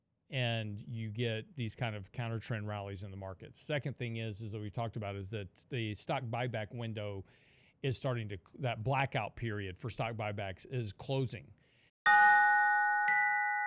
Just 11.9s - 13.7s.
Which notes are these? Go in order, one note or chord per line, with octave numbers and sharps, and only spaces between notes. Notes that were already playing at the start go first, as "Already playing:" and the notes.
G#5 D#6 F#6 A#6
B6